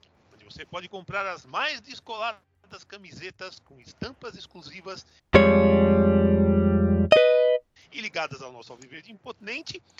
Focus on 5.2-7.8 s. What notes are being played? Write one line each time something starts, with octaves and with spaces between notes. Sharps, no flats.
F2 F3 G3 G#3 C#5
B4 D#5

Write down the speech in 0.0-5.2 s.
onde você pode comprar as mais descoladas camisetas com estampas exclusivas